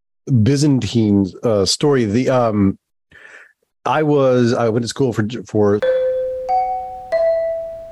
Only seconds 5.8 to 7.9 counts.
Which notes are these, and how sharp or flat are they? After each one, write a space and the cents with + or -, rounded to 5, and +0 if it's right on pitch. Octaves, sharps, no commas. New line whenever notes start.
C5 -30
F#5 +20
E5 +0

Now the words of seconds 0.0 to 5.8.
Byzantine uh, story. The um, I was I went to school for for